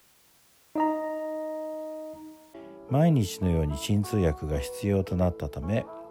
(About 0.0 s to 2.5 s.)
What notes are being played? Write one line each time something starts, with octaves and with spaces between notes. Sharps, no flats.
D#4 D#5 A#5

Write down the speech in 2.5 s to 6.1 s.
毎日のように鎮痛薬が必要となったため